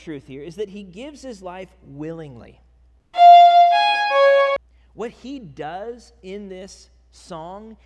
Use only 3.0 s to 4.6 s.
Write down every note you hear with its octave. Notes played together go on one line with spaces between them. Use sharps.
F5
G#5
C#5